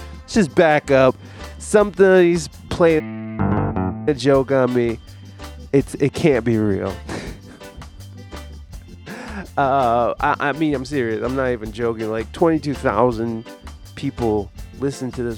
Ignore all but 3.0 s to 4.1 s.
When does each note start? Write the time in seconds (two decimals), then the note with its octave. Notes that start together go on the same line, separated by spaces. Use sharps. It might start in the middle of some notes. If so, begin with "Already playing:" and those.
Already playing: A2
3.39 G1 G2
3.52 G#2
3.57 G1 G2
3.76 F#2